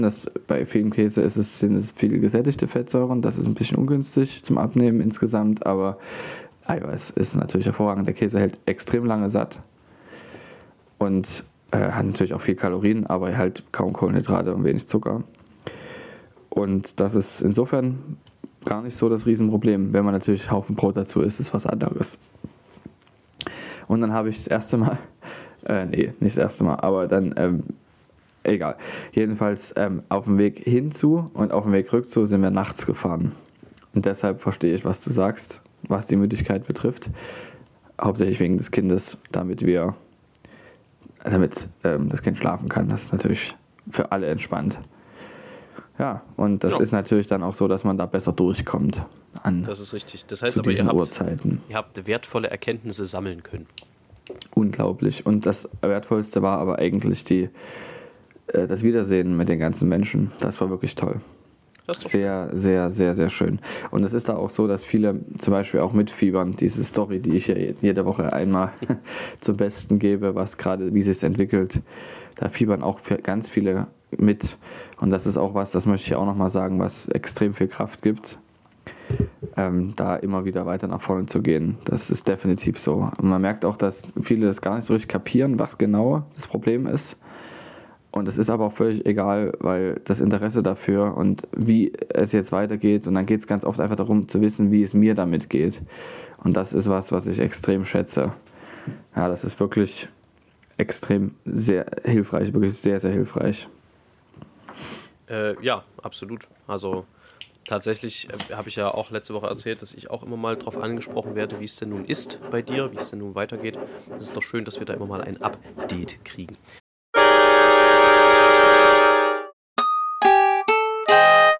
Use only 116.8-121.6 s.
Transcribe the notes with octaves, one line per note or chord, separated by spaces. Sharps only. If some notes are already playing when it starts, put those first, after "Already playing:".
D#4 G4 G#4 A#4 C#5 D5
D#6
G4 G#5
A4
G#4 C5 D#5 G5